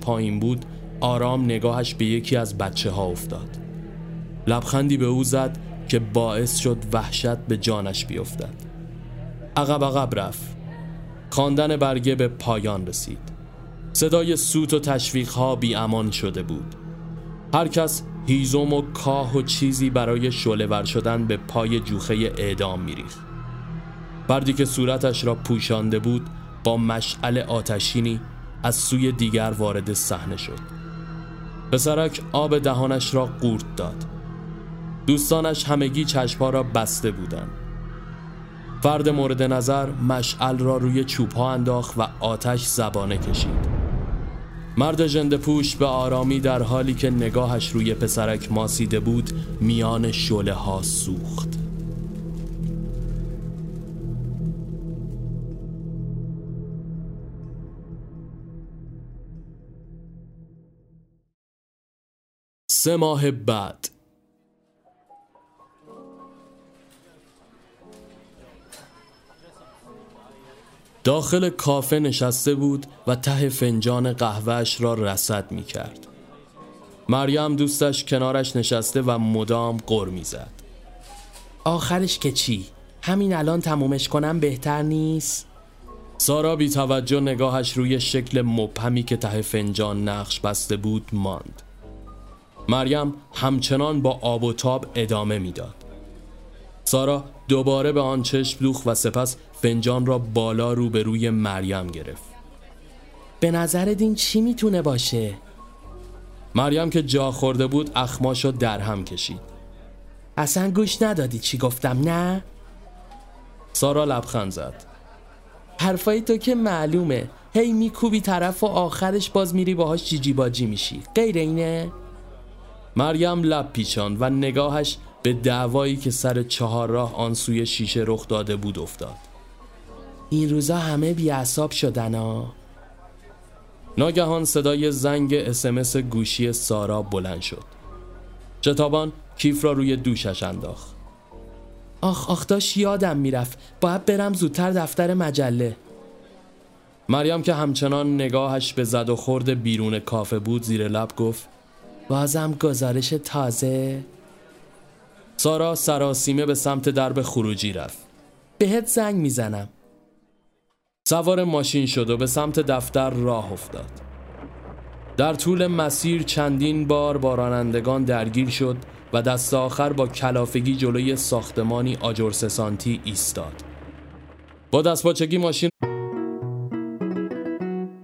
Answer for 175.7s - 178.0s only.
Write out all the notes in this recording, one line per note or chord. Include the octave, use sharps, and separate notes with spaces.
B2 F#4 A#4
A#3 E4
B2
A#3 E4
F#3 E4 G#4
F#4
E4 G#4
B3 E4 F#4
E4
F#3 F#4